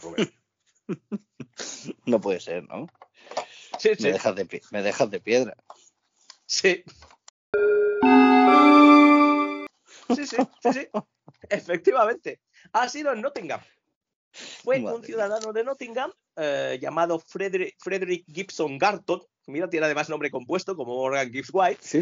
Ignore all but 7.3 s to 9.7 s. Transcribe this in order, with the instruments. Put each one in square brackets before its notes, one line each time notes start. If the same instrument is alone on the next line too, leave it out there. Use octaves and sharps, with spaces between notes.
[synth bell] G#4
[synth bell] C4 E7 [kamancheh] G#4 F#5
[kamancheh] D4 D6 [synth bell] G4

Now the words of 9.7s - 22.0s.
Sí, sí, sí, sí. Efectivamente. Ha sido en Nottingham. Fue Madre un ciudadano de Nottingham eh, llamado Frederick, Frederick Gibson Garton. Mira, tiene además nombre compuesto como Morgan Gibbs White. Sí,